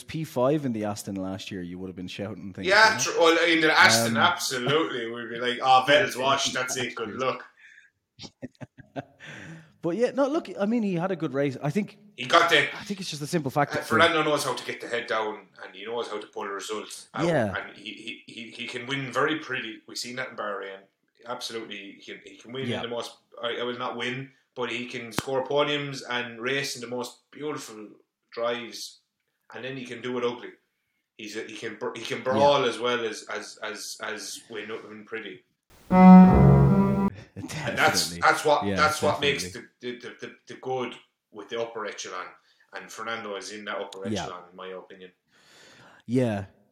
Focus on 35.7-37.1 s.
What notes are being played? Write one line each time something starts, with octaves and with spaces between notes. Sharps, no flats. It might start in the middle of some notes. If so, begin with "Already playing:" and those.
F#3
C#2
G3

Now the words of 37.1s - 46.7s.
And that's that's what Yeah, that's what makes the, the, the the good with the upper echelon. And Fernando is in that upper Yeah. echelon, in my opinion. Yeah,